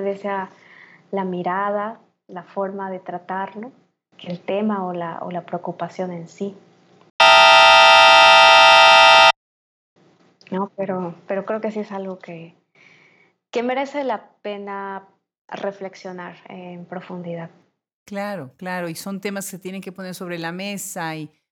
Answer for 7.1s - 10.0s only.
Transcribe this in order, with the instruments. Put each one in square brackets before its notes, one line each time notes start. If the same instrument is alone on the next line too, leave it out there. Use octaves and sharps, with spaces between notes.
[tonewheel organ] E5 G5 A5 A#5 D#6 F6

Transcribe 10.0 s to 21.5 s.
¿no? Pero, pero creo que sí es algo que, que merece la pena reflexionar en profundidad. Claro, claro, y son temas que tienen que poner sobre la mesa y